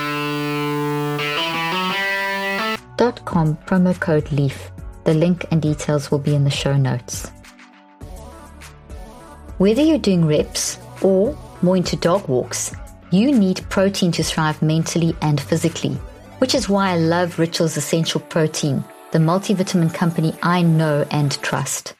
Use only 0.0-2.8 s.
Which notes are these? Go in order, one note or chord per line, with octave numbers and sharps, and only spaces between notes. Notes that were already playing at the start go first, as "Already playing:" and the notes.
Already playing: D3
D3
E3
E3
F#3
G3
A3